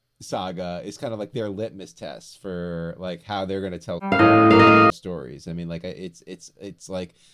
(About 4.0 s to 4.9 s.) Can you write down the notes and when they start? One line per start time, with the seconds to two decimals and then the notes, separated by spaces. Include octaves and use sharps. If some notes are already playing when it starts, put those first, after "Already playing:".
Already playing: G3
4.12 F5
4.19 A2 D#5
4.51 A#3 F5
4.59 D#5
4.67 F5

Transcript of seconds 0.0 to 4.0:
saga is kind of like their litmus test for like how they're going to tell